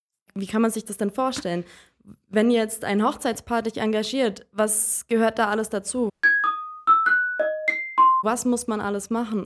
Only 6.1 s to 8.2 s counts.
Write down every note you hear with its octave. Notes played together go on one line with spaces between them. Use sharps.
G#6
D#6
E6
F#6
D#5
C7
C6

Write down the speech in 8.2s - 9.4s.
Was muss man alles machen?